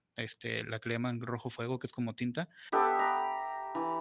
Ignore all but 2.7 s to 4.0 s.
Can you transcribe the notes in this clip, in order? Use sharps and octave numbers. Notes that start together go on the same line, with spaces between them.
B3 G4 A4 E5
A#5
E3